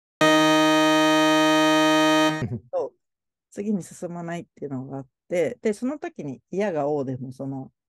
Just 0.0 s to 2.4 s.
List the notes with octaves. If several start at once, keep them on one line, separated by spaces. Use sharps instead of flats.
D#3 D#4 D#5